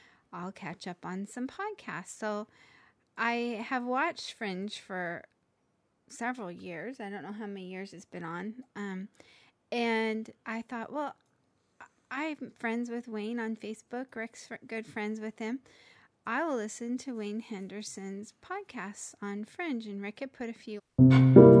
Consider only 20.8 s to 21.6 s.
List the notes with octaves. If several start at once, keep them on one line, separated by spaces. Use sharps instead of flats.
C3
G3 A#3 E4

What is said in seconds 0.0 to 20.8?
I'll catch up on some podcasts. So I have watched Fringe for several years. I don't know how many years it's been on. Um, and I thought, well, I'm friends with Wayne on Facebook. Rick's good friends with him. I will listen to Wayne Henderson's podcasts on Fringe, and Rick had put a few